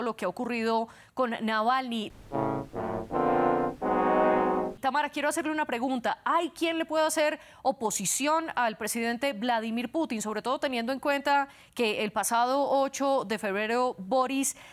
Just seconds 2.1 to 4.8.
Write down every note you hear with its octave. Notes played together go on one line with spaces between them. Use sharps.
C2 A2 C#3
A#1 F#2 A2
F2 D3 B3 C4 F4 A#4
F#3 G#3 B3 C4 D#4 F#4